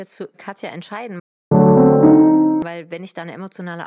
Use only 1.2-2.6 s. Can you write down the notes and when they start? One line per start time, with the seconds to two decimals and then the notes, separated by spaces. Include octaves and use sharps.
1.51 D3 F#3 A3 D4
1.77 C4
2.03 D#4